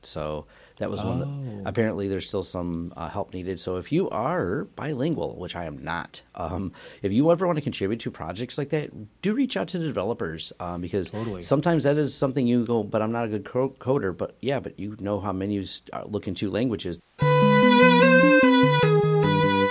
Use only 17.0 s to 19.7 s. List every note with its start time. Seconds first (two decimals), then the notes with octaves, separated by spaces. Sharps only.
17.22 D3 B4
17.42 G#3
17.62 B3
17.82 F3
18.02 B3 C5
18.23 D4
18.43 C4 B4
18.63 D3
18.83 D#3 G#4
19.03 D#3
19.23 G2 B4
19.43 G2